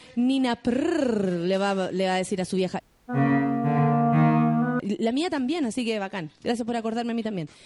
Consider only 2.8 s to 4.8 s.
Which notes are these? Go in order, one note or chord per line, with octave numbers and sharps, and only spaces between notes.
B3
C#3 A#3
A#3
D3
D#3
B3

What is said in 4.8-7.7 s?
La mía también, así que bacán. Gracias por acordarme a mí también.